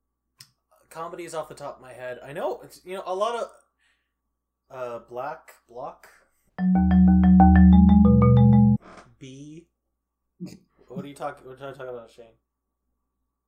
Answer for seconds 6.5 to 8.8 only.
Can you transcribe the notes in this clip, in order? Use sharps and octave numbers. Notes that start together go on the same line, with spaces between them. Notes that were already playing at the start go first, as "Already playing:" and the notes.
F#3
D#2
F#3
D#2
F#3
D#2
F#3
G#3
G#3
B2
B2
G#3
G#3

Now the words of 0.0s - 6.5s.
Comedies off the top of my head. I know it's you know a lot of uh Black Block